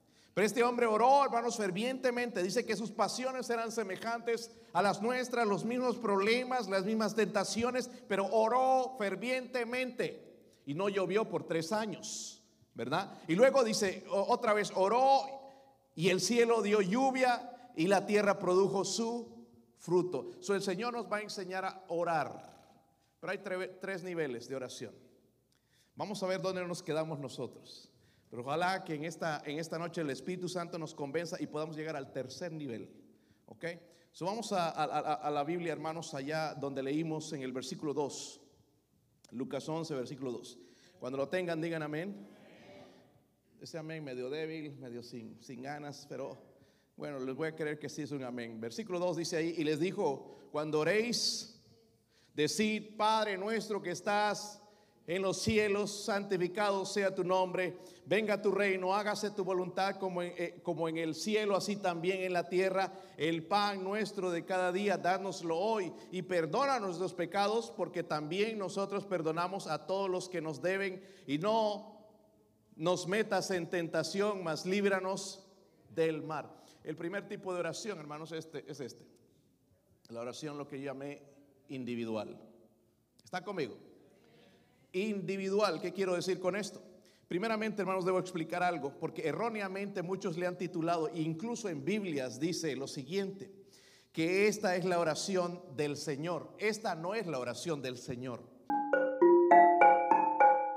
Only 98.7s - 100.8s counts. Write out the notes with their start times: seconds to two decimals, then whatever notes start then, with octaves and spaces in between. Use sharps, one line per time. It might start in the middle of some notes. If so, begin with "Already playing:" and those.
Already playing: D4
98.93 C5
99.22 F4
99.51 D#4 F5
99.81 C5 G#5
100.11 D#4 A5
100.40 C5 G#5